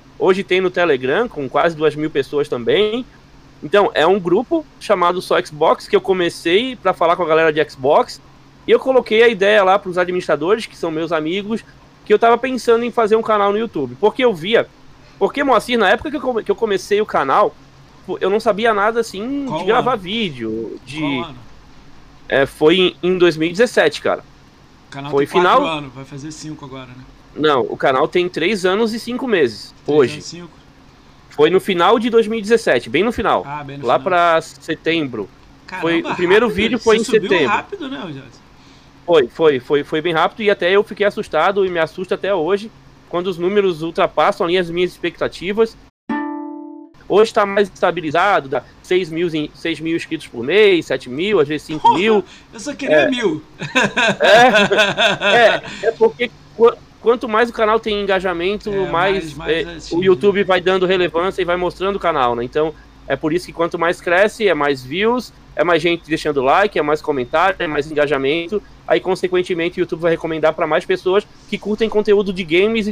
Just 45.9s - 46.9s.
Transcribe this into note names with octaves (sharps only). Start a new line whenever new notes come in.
D4 E4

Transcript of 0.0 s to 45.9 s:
Hoje tem no Telegram, com quase duas mil pessoas também. Então, é um grupo chamado Só Xbox que eu comecei para falar com a galera de Xbox. E eu coloquei a ideia lá para os administradores, que são meus amigos, que eu tava pensando em fazer um canal no YouTube. Porque eu via. Porque, Moacir, na época que eu, que eu comecei o canal, eu não sabia nada assim Qual de gravar ano? vídeo. De, é, foi em, em 2017, cara. O canal Foi tem final- anos, vai fazer cinco agora, né? Não, o canal tem 3 anos e 5 meses. Três Hoje. anos, cinco? Foi no final de 2017, bem no final. Ah, bem no lá pra setembro. foi- Caramba, o primeiro rápido. vídeo foi Você em subiu setembro. rápido, né, Jadson? Foi, foi, foi, foi bem rápido e até eu fiquei assustado e me assusta até hoje quando os números ultrapassam ali as minhas expectativas.